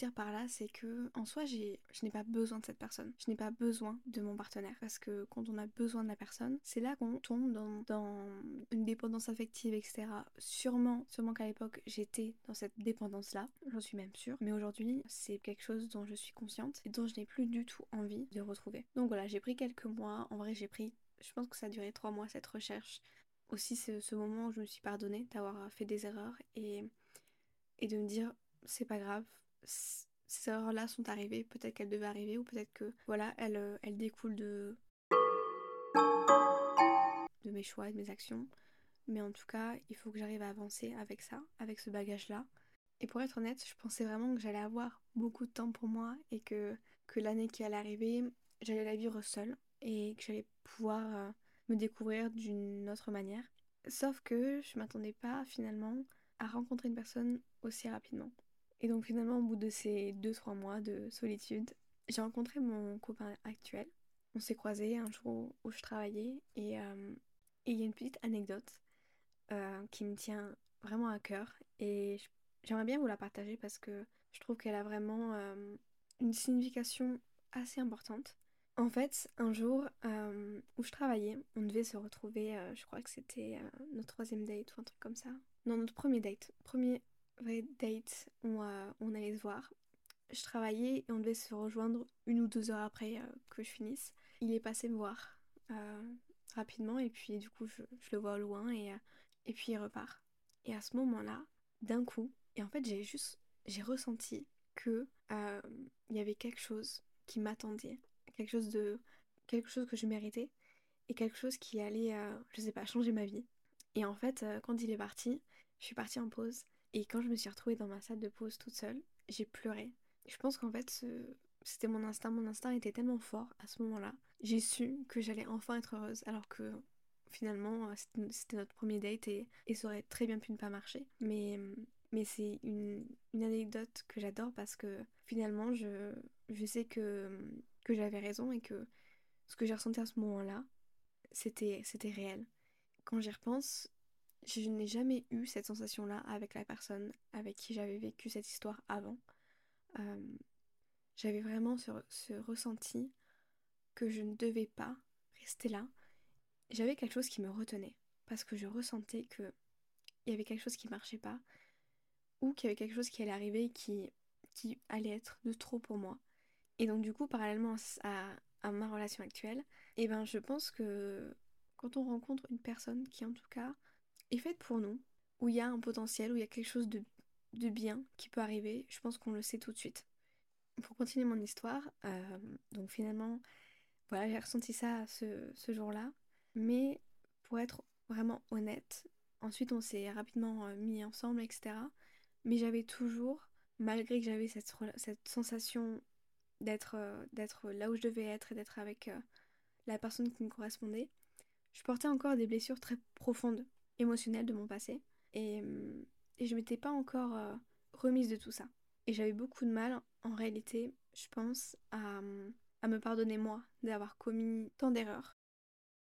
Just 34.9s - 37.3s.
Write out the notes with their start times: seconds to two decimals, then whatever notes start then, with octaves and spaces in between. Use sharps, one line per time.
35.11 F#4 A4 B4 C#6
35.95 D4 A#4 A5 C#6 E6
36.28 D4 F#4 C#5 C#6 D#6 E6
36.77 E4 G5 A5 C6